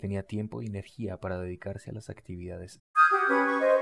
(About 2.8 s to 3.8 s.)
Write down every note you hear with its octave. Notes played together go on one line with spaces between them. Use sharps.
D#6 F6 G6 G#6
F#4 G4
C#4 B4 G#6
C#6
C5 D#5